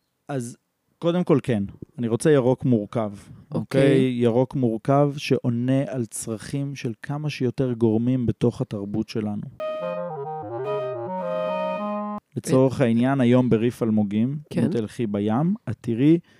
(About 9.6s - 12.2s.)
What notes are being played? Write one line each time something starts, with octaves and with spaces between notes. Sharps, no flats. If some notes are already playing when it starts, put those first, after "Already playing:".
Already playing: D#5
F3
F3
D#3
C#3
D#3
G#2
A#2
C3
C#3 D#5
C3
A#2
F#3
F3 D#5
F#3
G#3